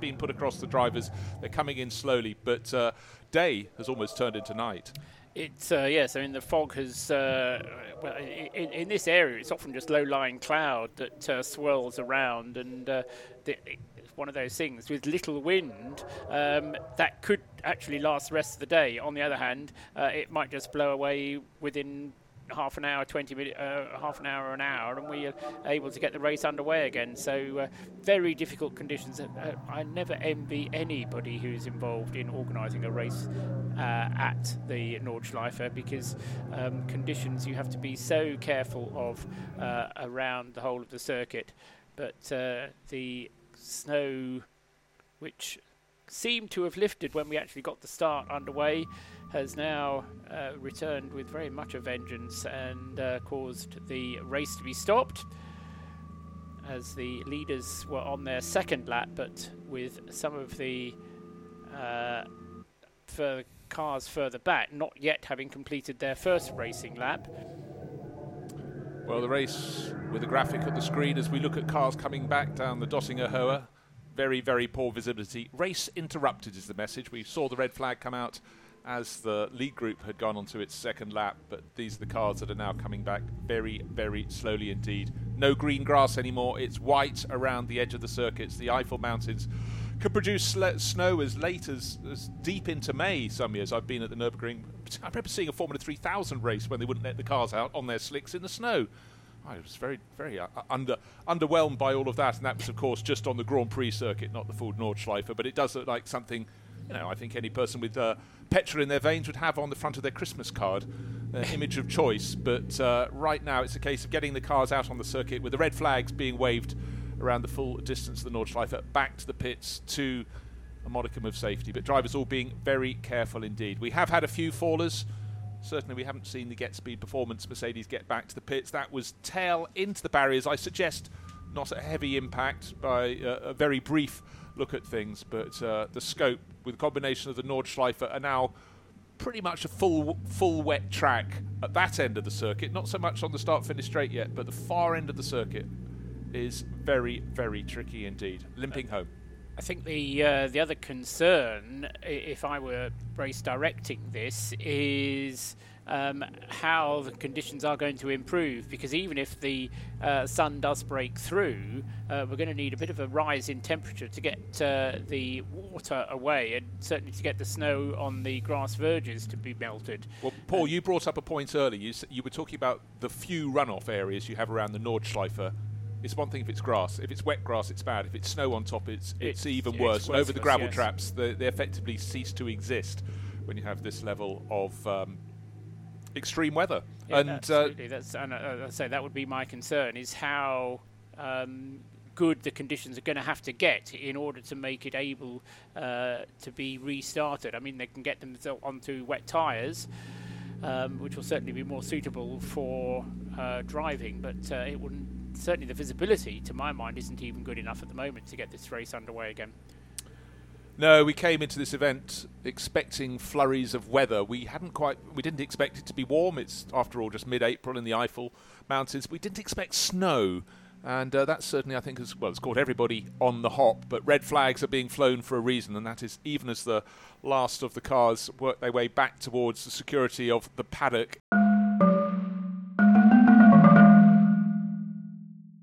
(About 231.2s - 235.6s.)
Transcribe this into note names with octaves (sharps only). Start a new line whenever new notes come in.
G#3
F#3
G#3
A3
B3
A3
G#3
E3
F#3
G#3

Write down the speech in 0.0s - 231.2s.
been put across the drivers. They're coming in slowly, but uh, day has almost turned into night. It's uh, yes. I mean, the fog has. Uh, well, in, in this area, it's often just low-lying cloud that uh, swirls around, and uh, the, it's one of those things with little wind um, that could actually last the rest of the day. On the other hand, uh, it might just blow away within half an hour, 20 minutes, uh, half an hour, an hour, and we are able to get the race underway again. So uh, very difficult conditions. Uh, I never envy anybody who's involved in organising a race uh, at the Nordschleife because um, conditions you have to be so careful of uh, around the whole of the circuit. But uh, the snow, which seemed to have lifted when we actually got the start underway, has now uh, returned with very much a vengeance and uh, caused the race to be stopped as the leaders were on their second lap, but with some of the uh, cars further back, not yet having completed their first racing lap. Well, the race with a graphic at the screen as we look at cars coming back down the Döttinger Höhe. Very, very poor visibility. Race interrupted is the message. We saw the red flag come out as the lead group had gone onto its second lap, but these are the cars that are now coming back very, very slowly indeed. No green grass anymore. It's white around the edge of the circuits. The Eifel Mountains could produce snow as late as, as deep into May. Some years I've been at the Nürburgring. I remember seeing a Formula 3000 race when they wouldn't let the cars out on their slicks in the snow. I was very, very uh, under underwhelmed by all of that, and that was, of course, just on the Grand Prix circuit, not the Ford Nordschleife. But it does look like something, you know, I think any person with uh, petrol in their veins would have on the front of their Christmas card, their image of choice. But uh, right now, it's a case of getting the cars out on the circuit with the red flags being waved around the full distance of the Nordschleife, back to the pits to a modicum of safety. But drivers all being very careful indeed. We have had a few fallers. Certainly, we haven't seen the get speed performance Mercedes get back to the pits. That was tail into the barriers. I suggest not a heavy impact by uh, a very brief look at things, but uh, the scope with the combination of the Nordschleife are now pretty much a full full wet track at that end of the circuit. Not so much on the start finish straight yet, but the far end of the circuit is very very tricky indeed. Limping home. I think the uh, the other concern, if I were race directing this, is um, how the conditions are going to improve. Because even if the uh, sun does break through, uh, we're going to need a bit of a rise in temperature to get uh, the water away, and certainly to get the snow on the grass verges to be melted. Well, Paul, you brought up a point earlier. You, you were talking about the few runoff areas you have around the Nordschleife it's one thing if it's grass. If it's wet grass, it's bad. If it's snow on top, it's it's, it's even worse. It's Over the gravel yes. traps, they, they, effectively cease to exist when you have this level of um, extreme weather. Yeah, and absolutely. Uh, That's and uh, I say that would be my concern is how. Um, good the conditions are going to have to get in order to make it able uh, to be restarted. I mean, they can get them onto wet tyres, um, which will certainly be more suitable for uh, driving, but uh, it wouldn't certainly the visibility, to my mind, isn't even good enough at the moment to get this race underway again. No, we came into this event expecting flurries of weather. We hadn't quite, we didn't expect it to be warm. It's after all just mid-April in the Eifel Mountains. We didn't expect snow, and uh, that certainly I think has well, it's caught everybody on the hop. But red flags are being flown for a reason, and that is even as the last of the cars work their way back towards the security of the paddock.